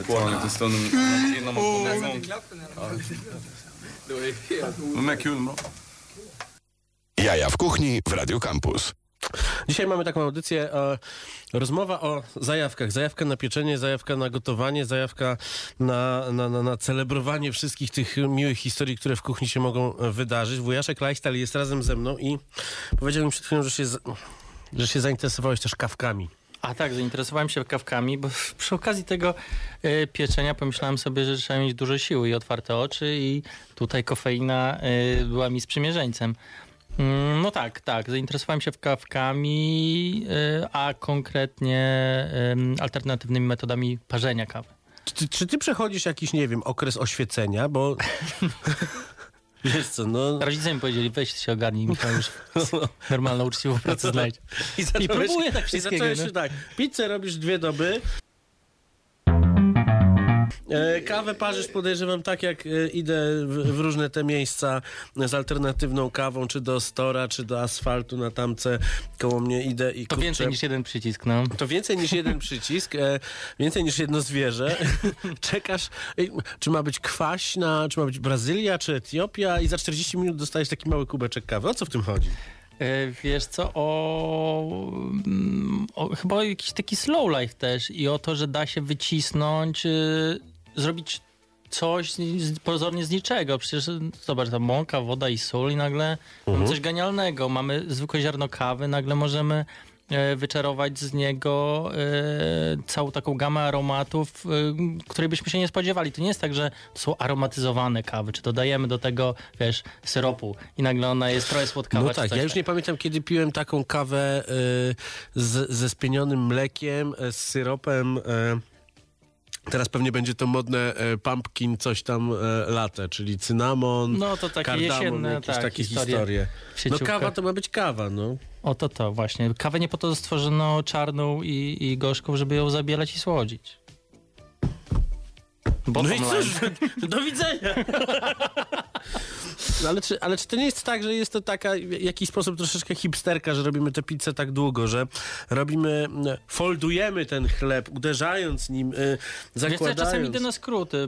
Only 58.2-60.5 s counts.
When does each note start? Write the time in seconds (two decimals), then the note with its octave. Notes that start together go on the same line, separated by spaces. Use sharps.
59.27 E2
59.43 F2
59.56 G3
59.76 A#2
59.87 A2
60.00 F#2
60.16 G2
60.28 A#2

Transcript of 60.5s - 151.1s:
e, kawę parzysz podejrzewam tak jak e, idę w, w różne te miejsca z alternatywną kawą, czy do Stora, czy do asfaltu na tamce koło mnie idę i To kurczę, więcej niż jeden przycisk, no. to więcej niż jeden przycisk, e, więcej niż jedno zwierzę. Czekasz, czy ma być kwaśna, czy ma być Brazylia, czy Etiopia i za 40 minut dostajesz taki mały kubeczek kawy. O co w tym chodzi? E, Wiesz co, o, mm, o chyba jakiś taki slow life też i o to, że da się wycisnąć, y, zrobić coś z, pozornie z niczego. Przecież zobacz, ta mąka, woda i sól i nagle mamy coś genialnego. Mamy zwykłe ziarno kawy, nagle możemy wyczarować z niego e, całą taką gamę aromatów, e, której byśmy się nie spodziewali. To nie jest tak, że to są aromatyzowane kawy, czy dodajemy do tego, wiesz, syropu i nagle ona jest trochę słodkawa. No tak, ja już nie pamiętam, kiedy piłem taką kawę z, ze spienionym mlekiem, z syropem. Teraz pewnie będzie to modne y, pumpkin, coś tam y, latte, czyli cynamon, No to takie kardamon, jesienne, jakieś tak, takie historie historie. No kawa to ma być kawa, no. Oto to właśnie. Kawę nie po to stworzono czarną i, i gorzką, żeby ją zabielać i słodzić. No i cóż, do widzenia. No ale, czy, ale czy to nie jest tak, że jest to taka w jakiś sposób troszeczkę hipsterka, że robimy tę pizzę tak długo, że robimy, mm, foldujemy ten chleb, uderzając nim, y, Wiesz co, ja zakładając... czasem idę na skróty.